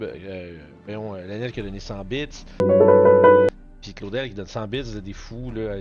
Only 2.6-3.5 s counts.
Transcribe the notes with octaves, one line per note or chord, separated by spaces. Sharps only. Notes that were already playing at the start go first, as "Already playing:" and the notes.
Already playing: G2 F#3 C#4 B4
C#5
A4
B4
B4
B4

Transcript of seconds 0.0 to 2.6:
Euh, euh, Laniel qui a donné 100 bits.